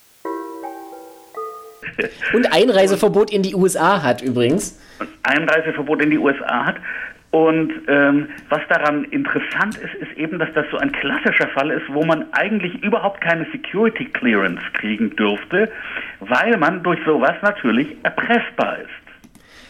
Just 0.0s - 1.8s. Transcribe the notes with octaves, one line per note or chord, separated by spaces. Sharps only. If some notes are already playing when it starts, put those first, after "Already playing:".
E4 F4 G4 A#4 C#5 F5
C#5 G5 G#5
B4
A4 F5